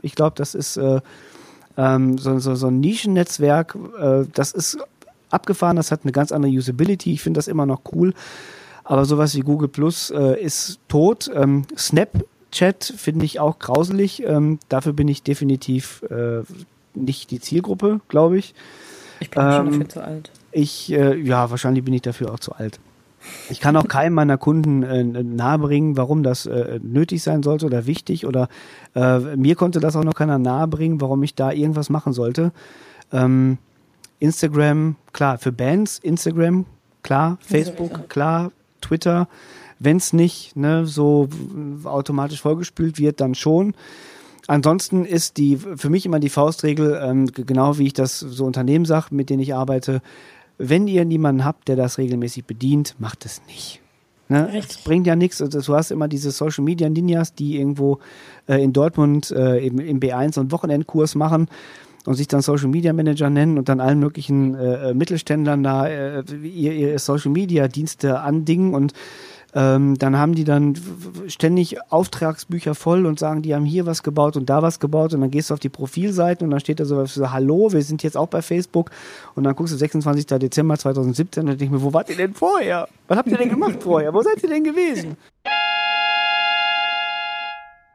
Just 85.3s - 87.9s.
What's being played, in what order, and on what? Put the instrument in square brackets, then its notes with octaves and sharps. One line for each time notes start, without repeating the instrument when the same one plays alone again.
[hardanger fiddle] F5 G#5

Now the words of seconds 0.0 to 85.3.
Ich glaube, das ist äh, Ähm, so, so, so ein Nischennetzwerk, äh, das ist abgefahren, das hat eine ganz andere Usability. Ich finde das immer noch cool. Aber sowas wie Google Plus äh, ist tot. Ähm, Snapchat finde ich auch grauselig. Ähm, dafür bin ich definitiv äh, nicht die Zielgruppe, glaube ich. Ich bin ähm, schon dafür zu alt. Ich, äh, ja, wahrscheinlich bin ich dafür auch zu alt. Ich kann auch keinem meiner Kunden äh, nahebringen, warum das äh, nötig sein sollte oder wichtig oder äh, mir konnte das auch noch keiner nahebringen, warum ich da irgendwas machen sollte. Ähm, Instagram, klar, für Bands, Instagram, klar, Facebook, klar, Twitter. Wenn es nicht ne, so automatisch vollgespült wird, dann schon. Ansonsten ist die für mich immer die Faustregel, ähm, genau wie ich das so Unternehmen sage, mit denen ich arbeite, wenn ihr niemanden habt, der das regelmäßig bedient, macht es nicht. Ne? Es bringt ja nichts. Also, du hast immer diese Social Media Ninjas, die irgendwo äh, in Dortmund äh, im, im B1 so einen Wochenendkurs machen und sich dann Social Media Manager nennen und dann allen möglichen äh, Mittelständlern da äh, ihr, ihr Social Media Dienste andingen und ähm, dann haben die dann ständig Auftragsbücher voll und sagen, die haben hier was gebaut und da was gebaut und dann gehst du auf die Profilseiten und dann steht da so, Hallo, wir sind jetzt auch bei Facebook und dann guckst du 26. Dezember 2017 und dann denk ich mir, wo wart ihr denn vorher? Was habt ihr denn gemacht vorher? Wo seid ihr denn gewesen?